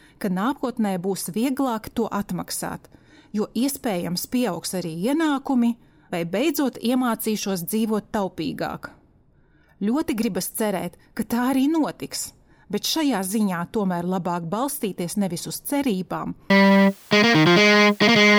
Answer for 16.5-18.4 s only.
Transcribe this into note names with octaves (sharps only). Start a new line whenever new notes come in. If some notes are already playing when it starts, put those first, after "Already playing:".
Already playing: G3
G#3
A#3
D#3
F3
G#3
G#3
A#3
G#3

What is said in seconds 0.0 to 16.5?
ka nākotnē būs vieglāk to atmaksāt, jo iespējams pieaugs arī ienākumi, vai beidzot iemācīšos dzīvot taupīgāk. Ļoti gribas cerēt, ka tā arī notiks, bet šajā ziņā tomēr labāk balstīties nevis uz cerībām,